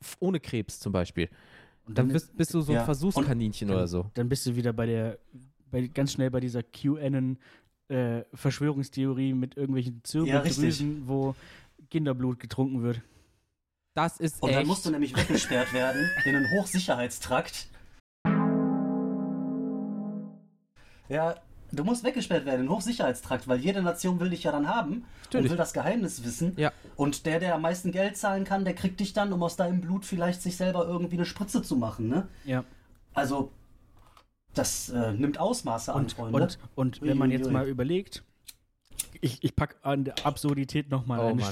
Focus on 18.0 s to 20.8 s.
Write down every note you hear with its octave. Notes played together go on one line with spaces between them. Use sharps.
E3 G3 G#3 C4 A4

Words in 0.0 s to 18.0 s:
ohne Krebs zum Beispiel. Und dann dann- bist, bist du so ein Ja. Versuchskaninchen oder so. Dann bist du wieder bei der, bei, ganz schnell bei dieser QAnon äh, Verschwörungstheorie mit irgendwelchen Ja, richtig. Zirbeldrüsen, wo Kinderblut getrunken wird. Das ist Und echt. dann musst du nämlich weggesperrt werden in einen Hochsicherheitstrakt.